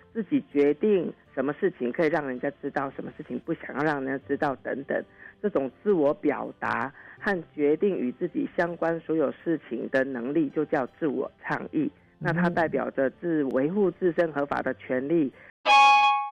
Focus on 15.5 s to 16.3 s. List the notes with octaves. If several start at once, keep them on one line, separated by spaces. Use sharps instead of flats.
G#5 C#6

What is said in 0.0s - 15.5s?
自己决定什么事情可以让人家知道，什么事情不想要让人家知道等等。这种自我表达和决定与自己相关所有事情的能力，就叫自我倡议。那它代表着自维护自身合法的权利、